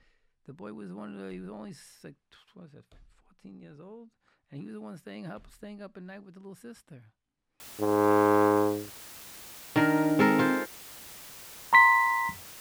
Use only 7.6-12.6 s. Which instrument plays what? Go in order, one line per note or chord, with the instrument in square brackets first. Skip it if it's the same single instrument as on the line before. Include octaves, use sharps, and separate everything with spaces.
[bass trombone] G#2
[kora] D#3 A#4 [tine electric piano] D4
[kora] G#3 A4 A#4 [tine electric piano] C4
[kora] F4 C5
[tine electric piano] A#5 C6 B6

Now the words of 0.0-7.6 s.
the boy was one of the, he was only like what was it, fourteen years old, and he was the one staying up, staying up at night with the little sister.